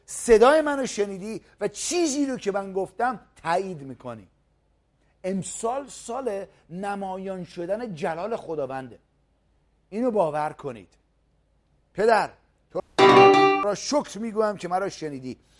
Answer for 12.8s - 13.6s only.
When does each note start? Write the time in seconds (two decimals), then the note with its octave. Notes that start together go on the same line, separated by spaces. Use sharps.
12.98 B2 G3 G4
13.09 F#4
13.16 G4
13.34 G4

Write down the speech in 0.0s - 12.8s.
صدای منو شنیدی و چیزی رو که من گفتم تایید می‌کنی. امسال سال نمایان شدن جلال خداونده. اینو باور کنید. پدر تو